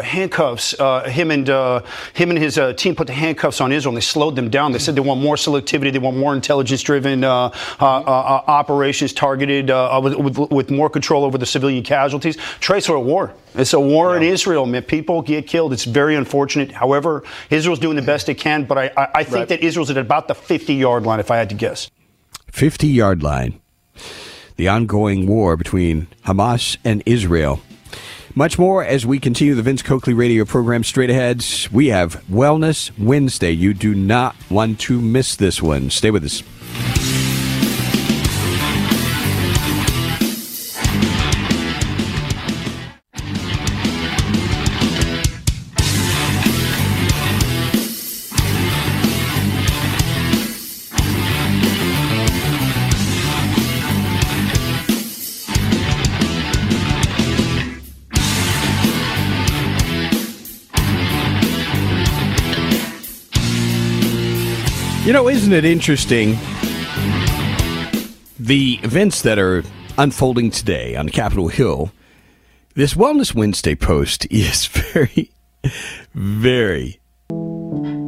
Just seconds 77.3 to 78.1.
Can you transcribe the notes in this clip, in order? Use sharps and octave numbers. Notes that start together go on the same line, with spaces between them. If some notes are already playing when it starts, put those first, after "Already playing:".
Already playing: E3 G#3
D3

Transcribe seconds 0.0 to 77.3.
handcuffs. Uh, him and uh, him and his uh, team put the handcuffs on Israel, and they slowed them down. They said they want more selectivity. They want more intelligence-driven uh, uh, operations targeted with, with, with, more control over the civilian casualties. Trace are a war. It's a war yeah. in Israel. Man, people get killed. It's very unfortunate. However, Israel's doing the best it can. But I, I, I think right. that Israel's at about the 50-yard line, if I had to guess. 50-yard line the ongoing war between Hamas and Israel. Much more as we continue the Vince Coakley radio program straight ahead. We have Wellness Wednesday. You do not want to miss this one. Stay with us. Isn't it interesting? The events that are unfolding today on Capitol Hill, this Wellness Wednesday post is very, very